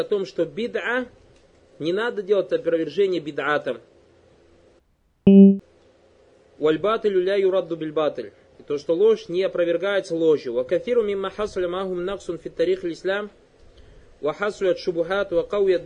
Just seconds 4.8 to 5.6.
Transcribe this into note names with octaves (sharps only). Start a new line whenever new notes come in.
G3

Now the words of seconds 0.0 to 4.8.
том, что бид'a не надо делать опровержение бид'атом.